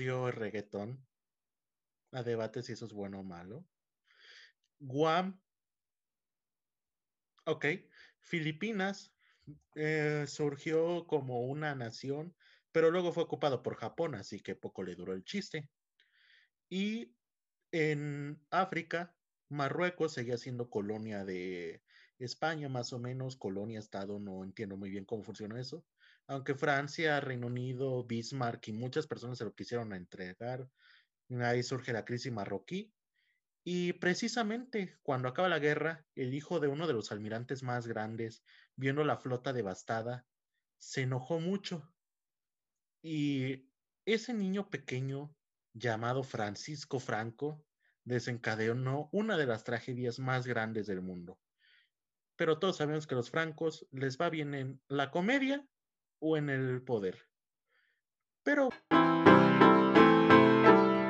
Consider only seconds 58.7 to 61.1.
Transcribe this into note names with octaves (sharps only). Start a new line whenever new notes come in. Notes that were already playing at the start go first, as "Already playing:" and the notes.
E3 C4 E4
C3 E3 G3 E4 C5
G3 C4 E4 A4
E3 A3 C4
C3 A3 E4 C5
G3 E4 A4 E5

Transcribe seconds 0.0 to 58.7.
dio el reggaetón a debate si eso es bueno o malo. Guam, ok, Filipinas eh, surgió como una nación, pero luego fue ocupado por Japón, así que poco le duró el chiste. Y en África, Marruecos seguía siendo colonia de España, más o menos, colonia, estado, no entiendo muy bien cómo funciona eso. Aunque Francia, Reino Unido, Bismarck y muchas personas se lo quisieron entregar, Ahí surge la crisis marroquí. Y precisamente cuando acaba la guerra, el hijo de uno de los almirantes más grandes, viendo la flota devastada, se enojó mucho. Y ese niño pequeño, llamado Francisco Franco, desencadenó una de las tragedias más grandes del mundo. Pero todos sabemos que los francos les va bien en la comedia o en el poder. Pero